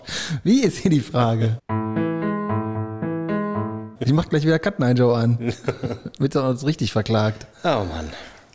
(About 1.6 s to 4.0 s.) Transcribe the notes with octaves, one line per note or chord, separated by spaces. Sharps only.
A2
E3
G#3
A2
A2
E3
G#3
A2